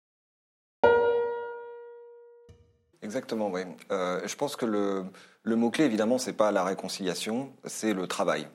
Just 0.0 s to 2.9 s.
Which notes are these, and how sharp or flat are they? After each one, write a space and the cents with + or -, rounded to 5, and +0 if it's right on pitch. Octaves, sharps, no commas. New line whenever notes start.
A#4 +30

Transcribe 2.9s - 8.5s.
Exactement, oui. je pense que le, le mot-clé, évidemment, c'est pas la réconciliation, c'est le travail.